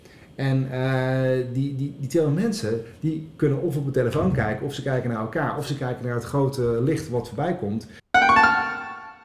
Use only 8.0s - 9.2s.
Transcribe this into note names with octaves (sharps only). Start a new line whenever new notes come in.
F#5
G5
C#6
A5
F6